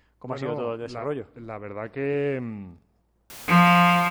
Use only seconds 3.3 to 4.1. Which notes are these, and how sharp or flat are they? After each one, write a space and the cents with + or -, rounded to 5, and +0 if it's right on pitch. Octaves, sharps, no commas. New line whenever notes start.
F3 +5